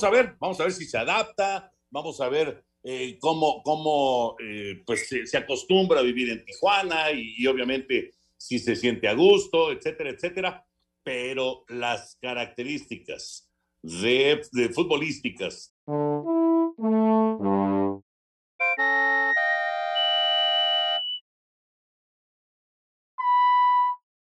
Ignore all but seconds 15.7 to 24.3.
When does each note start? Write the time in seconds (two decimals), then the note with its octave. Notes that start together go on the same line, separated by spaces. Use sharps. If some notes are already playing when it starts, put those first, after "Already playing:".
15.88 D3
16.24 E4
16.80 A3
17.40 G2
18.60 C5 F5 D7
18.78 C#4 A4 A#6
19.36 D#5 F5 G5
19.96 F#7
23.19 B5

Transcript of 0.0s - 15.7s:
a ver, vamos a ver si se adapta, vamos a ver eh, cómo, cómo eh, pues se, se, acostumbra a vivir en Tijuana y, y, obviamente si se siente a gusto, etcétera, etcétera. Pero las características de, de futbolísticas